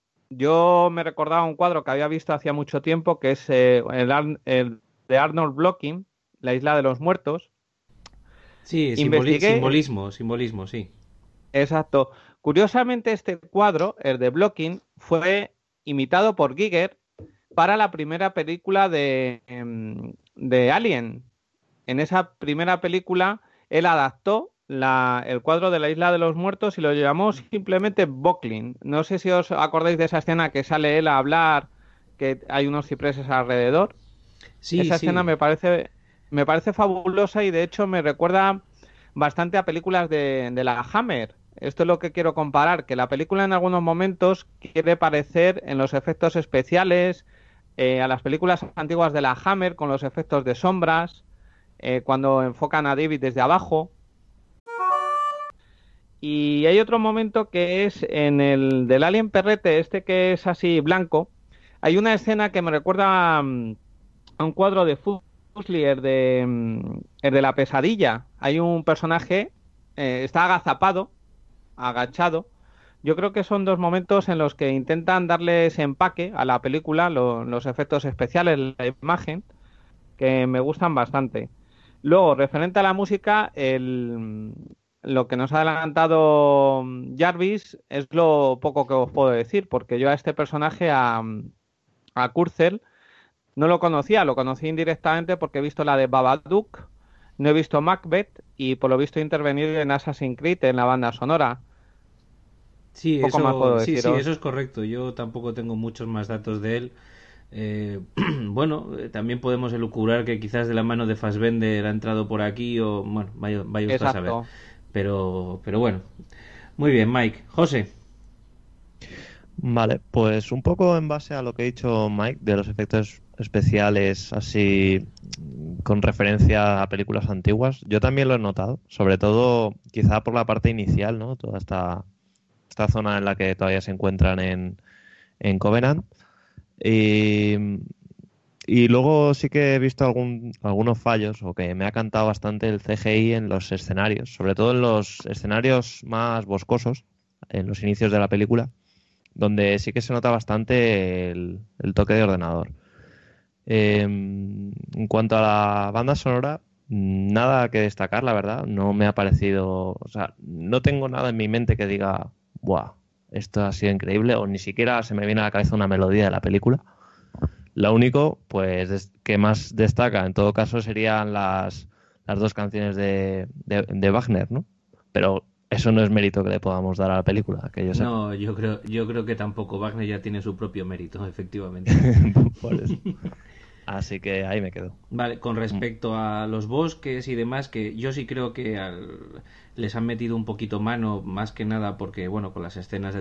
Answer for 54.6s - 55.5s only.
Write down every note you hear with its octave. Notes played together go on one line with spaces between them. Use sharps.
A#4
F#4
D5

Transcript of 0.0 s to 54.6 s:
Yo me recordaba un cuadro que había visto hacía mucho tiempo, que es eh, el, el, de Arnold Blocking, La isla de los muertos. Sí, simbolismo, simbolismo, sí. Exacto. Curiosamente, este cuadro, el de Blocking, fue imitado por Giger para la primera película de, em, de Alien. En esa primera película, él adaptó la, el cuadro de la isla de los muertos y lo llamó simplemente Bocklin. No sé si os acordáis de esa escena que sale él a hablar, que hay unos cipreses alrededor. Sí, esa escena me parece, me parece fabulosa y de hecho me recuerda bastante a películas de, de la Hammer esto es lo que quiero comparar, que la película en algunos momentos quiere parecer en los efectos especiales eh, a las películas antiguas de la Hammer con los efectos de sombras, eh, cuando enfocan a David desde abajo.